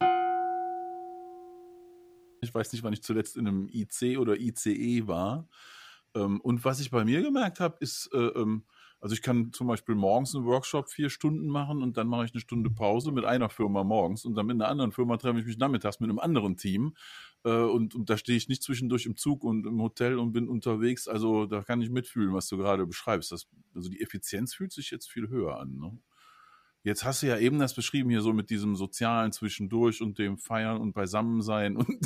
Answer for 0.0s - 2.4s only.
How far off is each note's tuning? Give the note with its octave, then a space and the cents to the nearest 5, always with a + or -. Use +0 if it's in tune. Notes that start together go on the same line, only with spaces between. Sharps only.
F4 +10 F#5 +0 D#6 +25